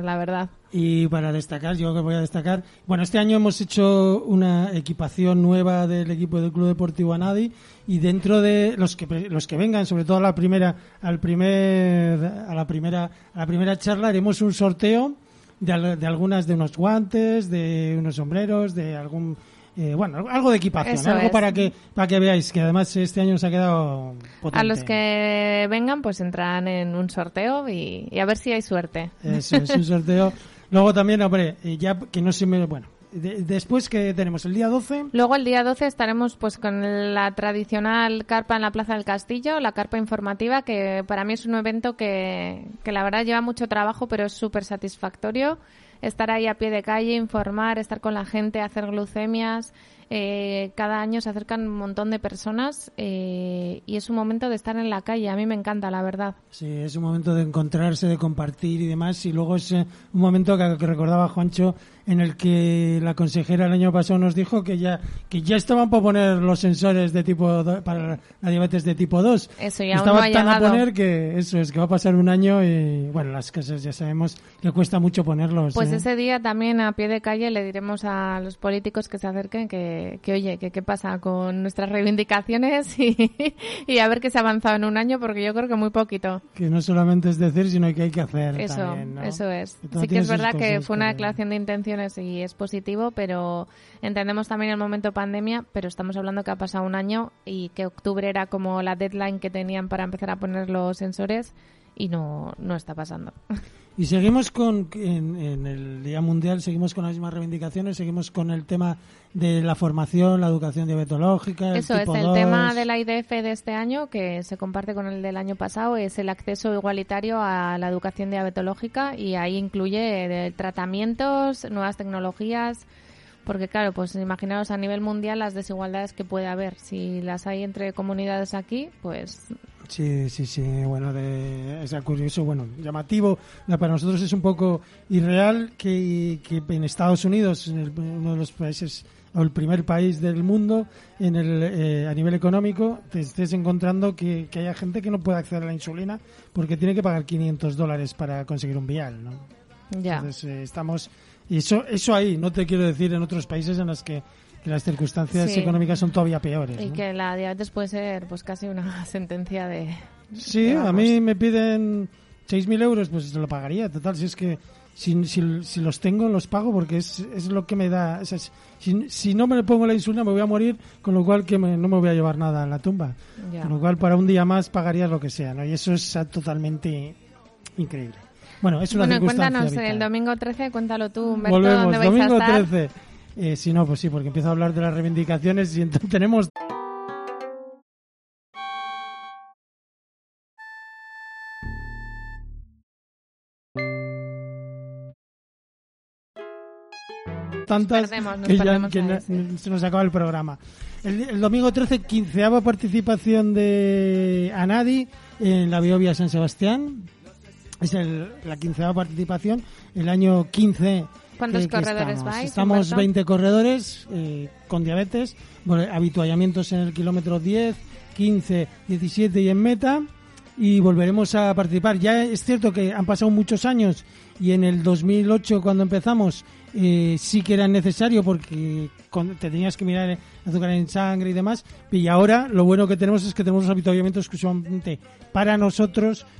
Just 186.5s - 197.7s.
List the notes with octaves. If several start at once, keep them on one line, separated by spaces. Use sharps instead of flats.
E3 A5
B3 G4 A#4
C#4
B3
C4
G5 C#6
A5
D1
C3 D5 C7
F4 G#4 E5
G#5
A4
F#2 E3
G4 C#5 D5